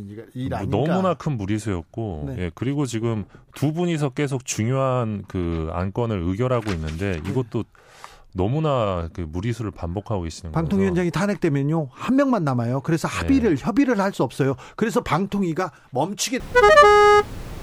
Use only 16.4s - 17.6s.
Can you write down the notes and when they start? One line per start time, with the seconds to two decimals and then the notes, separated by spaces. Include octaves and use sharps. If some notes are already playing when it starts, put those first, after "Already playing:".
16.55 B4
16.62 G#4
16.69 D#5
16.76 D5
16.83 G#4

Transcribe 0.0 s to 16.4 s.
일, 일뭐 아닌가. 너무나 큰 무리수였고, 네. 예, 그리고 지금 두 분이서 계속 중요한 그 안건을 의결하고 있는데 이것도 너무나 그 무리수를 반복하고 계시는 거죠. 방통위원장이 탄핵되면요 한 명만 남아요. 그래서 합의를 협의를 할수 없어요. 그래서 방통위가 멈추게